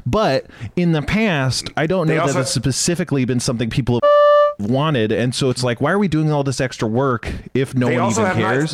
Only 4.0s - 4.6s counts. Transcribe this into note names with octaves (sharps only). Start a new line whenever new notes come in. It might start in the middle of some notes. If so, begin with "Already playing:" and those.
D5